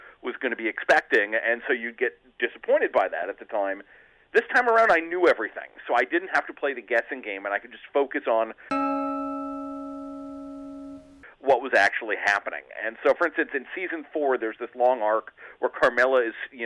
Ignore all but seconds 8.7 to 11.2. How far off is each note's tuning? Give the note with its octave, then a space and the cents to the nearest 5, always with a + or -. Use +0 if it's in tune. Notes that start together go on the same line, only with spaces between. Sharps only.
C#4 +0 D#5 +0 E6 +0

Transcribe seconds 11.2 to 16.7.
what was actually happening. And so, for instance, in season four, there's this long arc where Carmela is, you